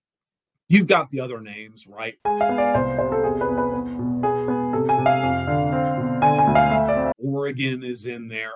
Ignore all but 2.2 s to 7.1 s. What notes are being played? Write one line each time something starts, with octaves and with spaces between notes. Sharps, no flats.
G#3 G#5
F5
B3
D5
C2 C5
C3 C5
A4
E2 G#4
B4
E2
B4
B3
B2
B3 G#4
B3
C3 A4
G#5
C3
F5
F2
D3
C4
B2
D3 G#5
G#5
D2
F5
A3 E5
D5
C4